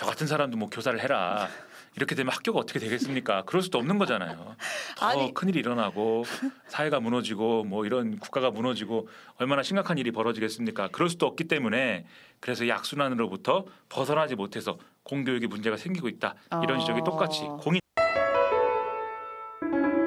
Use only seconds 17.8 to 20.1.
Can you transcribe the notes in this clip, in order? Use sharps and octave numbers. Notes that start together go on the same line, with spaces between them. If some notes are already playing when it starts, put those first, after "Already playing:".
E5
C#5
B4
A4
E4
C#4
E4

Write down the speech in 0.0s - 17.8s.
같은 사람도 뭐 교사를 해라. 이렇게 되면 학교가 어떻게 되겠습니까? 그럴 수도 없는 거잖아요. 더 아니. 큰일이 일어나고 사회가 무너지고 뭐 이런 국가가 무너지고 얼마나 심각한 일이 벌어지겠습니까? 그럴 수도 없기 때문에 그래서 이 악순환으로부터 벗어나지 못해서 공교육에 문제가 생기고 있다. 이런 아. 지적이 똑같이 공이